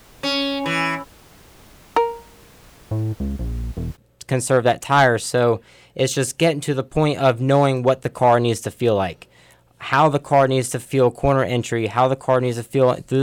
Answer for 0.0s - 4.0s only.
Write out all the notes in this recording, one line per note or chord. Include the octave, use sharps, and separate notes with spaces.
C#4
E3
A#4
A2
C#2
A#1
E1